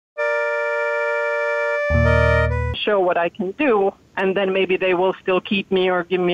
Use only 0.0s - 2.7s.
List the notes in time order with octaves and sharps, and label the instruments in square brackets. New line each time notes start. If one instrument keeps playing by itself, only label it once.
[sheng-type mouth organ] A#4 [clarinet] D5
[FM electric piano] D#2 A#2
[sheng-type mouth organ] A#4 D#5
B4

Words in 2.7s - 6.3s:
show what I can do, and then maybe they will still keep me or give me